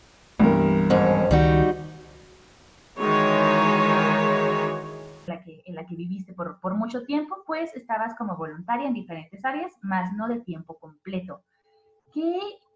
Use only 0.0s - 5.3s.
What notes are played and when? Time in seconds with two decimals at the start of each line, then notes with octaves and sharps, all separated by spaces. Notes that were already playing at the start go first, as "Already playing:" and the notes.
0.40 C2 G2 E3 G3 B3 A#4
0.90 F2 G#2 C#4
1.31 C#2 D#3 G3 D#4 F#4
2.99 D#3 E3 G#3 F#4 C#5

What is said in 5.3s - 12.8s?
la que, en la que viviste por, por mucho tiempo, pues estabas como voluntaria en diferentes áreas, más no de tiempo completo. ¿Qué,